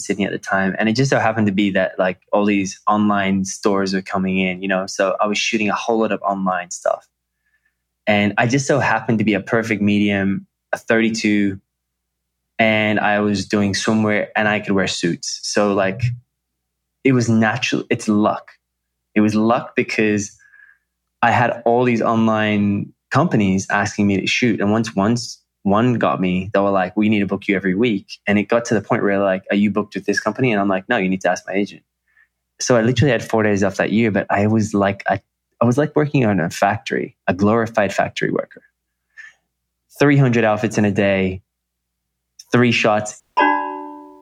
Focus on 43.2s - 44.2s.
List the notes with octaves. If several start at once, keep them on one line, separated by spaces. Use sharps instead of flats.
D4 F#4 D5 A5 B5